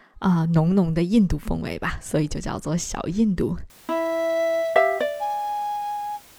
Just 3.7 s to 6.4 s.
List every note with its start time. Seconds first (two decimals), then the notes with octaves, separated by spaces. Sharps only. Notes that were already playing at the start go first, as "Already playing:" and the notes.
3.89 E4 E5
4.76 G4 E5 F5
5.00 D5
5.20 G#5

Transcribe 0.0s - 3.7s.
啊浓浓的印度风味吧，所以就叫做小印度。